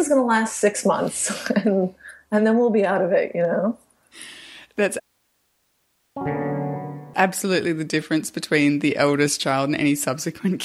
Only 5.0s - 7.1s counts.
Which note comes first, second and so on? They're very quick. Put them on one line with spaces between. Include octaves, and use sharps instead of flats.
C#4 F#3 D3 A#3 B3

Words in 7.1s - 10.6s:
absolutely the difference between the eldest child and any subsequent